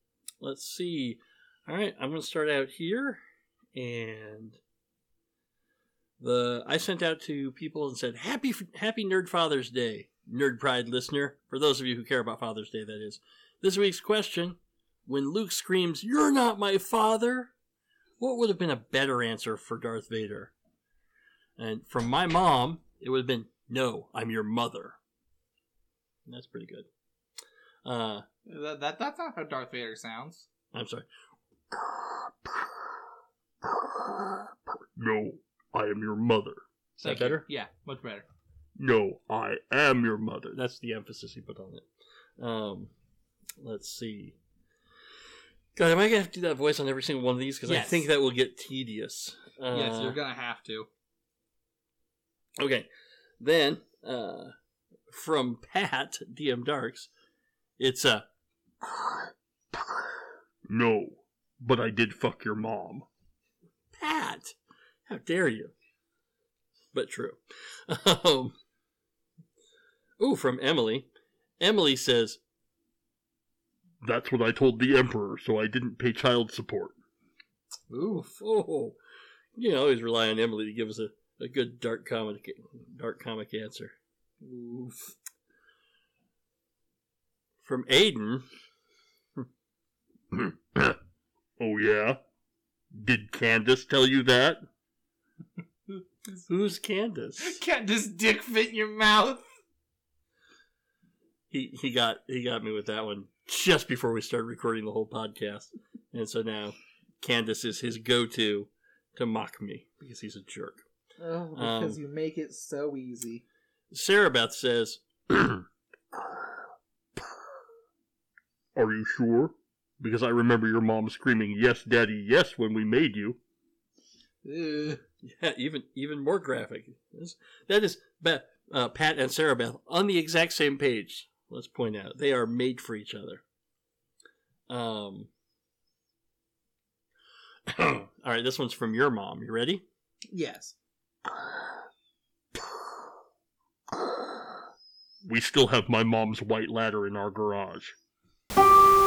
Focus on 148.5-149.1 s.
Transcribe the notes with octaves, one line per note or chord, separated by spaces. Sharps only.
G4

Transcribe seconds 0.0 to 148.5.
let's see. All right, I'm going to start out here, and the I sent out to people and said, "Happy Happy Nerd Father's Day, Nerd Pride listener." For those of you who care about Father's Day, that is. This week's question: When Luke screams, "You're not my father," what would have been a better answer for Darth Vader? And from my mom, it would have been, "No, I'm your mother." And that's pretty good. Uh, That, that that's not how Darth Vader sounds. I'm sorry. No, I am your mother. Is that Thank you. better? Yeah, much better. No, I am your mother. That's the emphasis he put on it. Um, let's see. God, am I gonna have to do that voice on every single one of these? Because I Yes. think that will get tedious. Uh, yes, you're gonna have to. Okay, then uh, from Pat DM Darks, it's a No, but I did fuck your mom. Pat. How dare you? But true. Um, ooh, from Emily. Emily says, That's what I told the Emperor, so I didn't pay child support. Oof. Oh, you can always rely on Emily to give us a, a good dark comic dark comic answer. Oof. From Aiden. oh, yeah? Did Candace tell you that? Who's Candace? Can't this dick fit in your mouth? He he got he got me with that one just before we started recording the whole podcast, and so now Candace is his go-to to mock me because he's a jerk. Oh, because um, you make it so easy. Sarah Beth says, Are you sure? Because I remember your mom screaming, Yes, Daddy, yes, when we made you. Yeah, even even more graphic. This- That is Beth, uh, Pat and Sarah Beth on the exact same page. Let's point out they are made for each other. Um. all right, this one's from your mom. You ready? Yes. We still have my mom's white ladder in our garage.